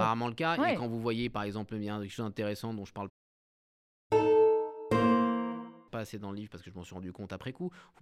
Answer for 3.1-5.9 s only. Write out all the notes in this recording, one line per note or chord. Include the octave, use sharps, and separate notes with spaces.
D#4 A4
E3 A#3 C5